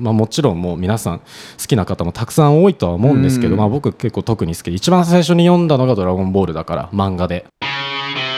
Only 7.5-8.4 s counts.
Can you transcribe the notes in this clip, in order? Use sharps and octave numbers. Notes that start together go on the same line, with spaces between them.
C#3
C3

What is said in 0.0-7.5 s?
まあ、もちろんもう皆さん好きな方もたくさん多いとは思うんですけど、うん。まあ、僕結構特に好きで一番最初に読んだのが「ドラゴンボール」だから漫画で。